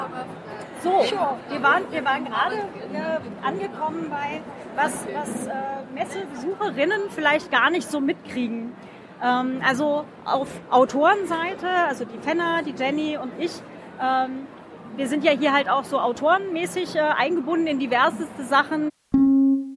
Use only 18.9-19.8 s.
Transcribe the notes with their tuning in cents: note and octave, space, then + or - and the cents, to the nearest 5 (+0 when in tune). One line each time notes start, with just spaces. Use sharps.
C#4 -40